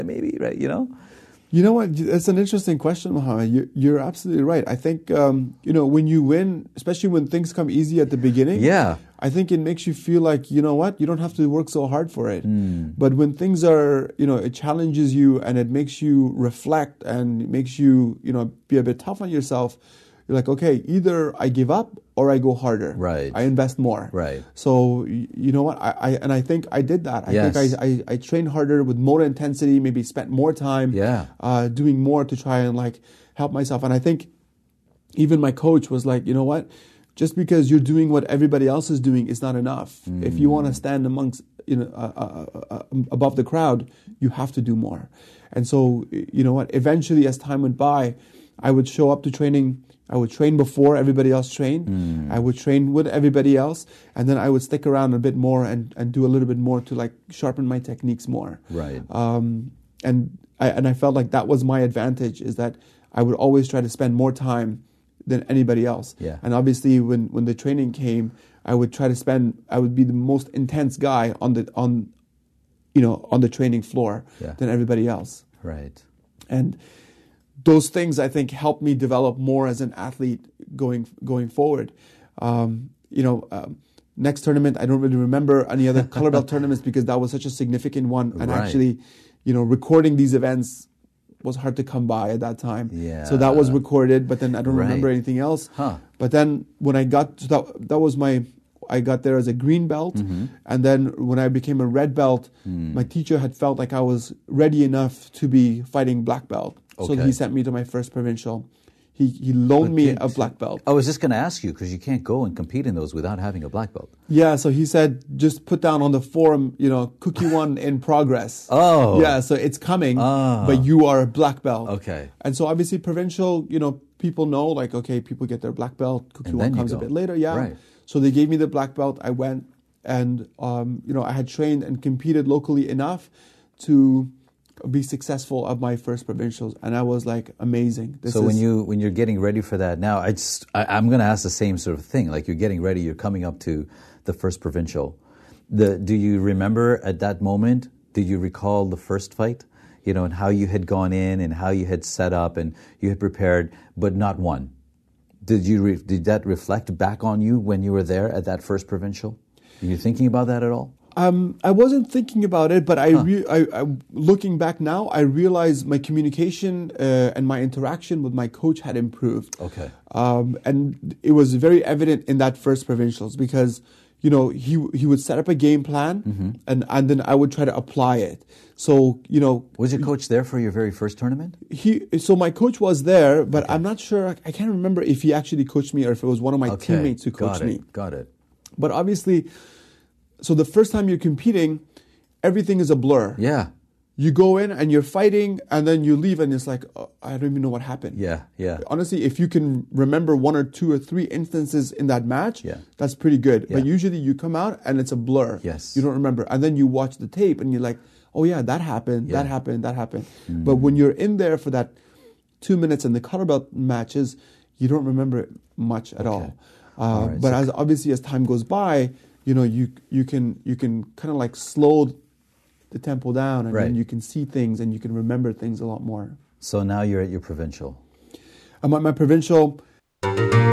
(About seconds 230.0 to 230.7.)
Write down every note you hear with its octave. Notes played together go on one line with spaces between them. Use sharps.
G2
A#2
A#2